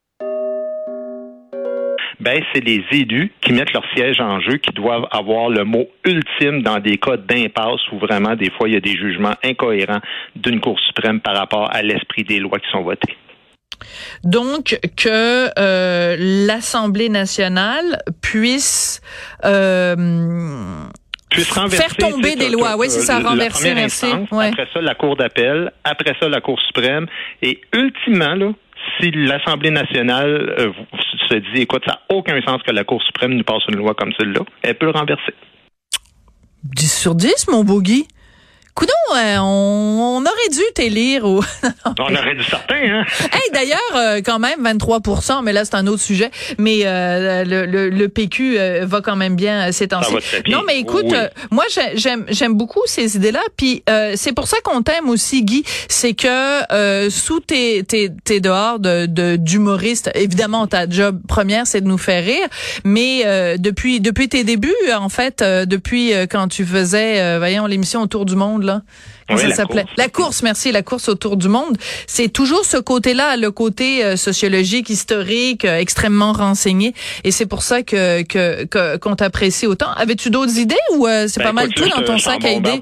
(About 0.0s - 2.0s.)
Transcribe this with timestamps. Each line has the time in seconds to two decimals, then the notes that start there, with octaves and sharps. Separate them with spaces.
0.20 B3 G4 D#5
0.87 B3 G4
1.53 B3 G4 C#5
1.65 B4
1.77 C#5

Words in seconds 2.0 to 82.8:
ben c'est les élus qui mettent leur siège en jeu qui doivent avoir le mot ultime dans des cas d'impasse où vraiment des fois il y a des jugements incohérents d'une Cour suprême par rapport à l'esprit des lois qui sont votées. Donc que euh, l'Assemblée nationale puisse euh, puisse renverser, Faire tomber des lois. Oui, c'est ça, renverser, merci. Ouais. Après ça, la Cour d'appel, après ça, la Cour suprême. Et ultimement, là, si l'Assemblée nationale euh, se dit, écoute, ça n'a aucun sens que la Cour suprême nous passe une loi comme celle-là, elle peut le renverser. 10 sur 10, mon Guy. Coudon, euh, on, on aurait dû t'élire au... On aurait dû certain, hein? hey, d'ailleurs, euh, quand même, 23% mais là, c'est un autre sujet. Mais euh, le, le, le PQ euh, va quand même bien euh, ces temps-ci. Non, mais écoute, Oui. moi, j'ai- j'aime j'aime beaucoup ces idées-là. Puis euh, c'est pour ça qu'on t'aime aussi, Guy. C'est que euh, sous tes, tes, tes dehors de de- d'humoriste, évidemment, ta job première, c'est de nous faire rire. Mais euh, depuis depuis tes débuts, en fait, euh, depuis euh, quand tu faisais, euh, voyons, l'émission Autour du monde, là. Oui, ça la s'appelait? course. La course, merci, la course autour du monde. C'est toujours ce côté-là, le côté euh, sociologique, historique, euh, extrêmement renseigné. Et c'est pour ça que qu'on t'apprécie autant. Avais-tu d'autres idées ou euh, c'est Ben, pas mal tout dans ton sac à idées?